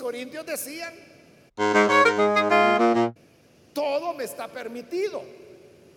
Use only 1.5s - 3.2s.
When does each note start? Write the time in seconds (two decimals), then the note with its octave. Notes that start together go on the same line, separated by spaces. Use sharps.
1.59 G#2
1.74 G#2
1.88 G#2 C#5
2.03 G#2 A#4
2.18 G#3 G#4
2.33 G#2 G#4
2.49 G#3 F4
2.64 A#2
2.79 A#2
2.94 A#2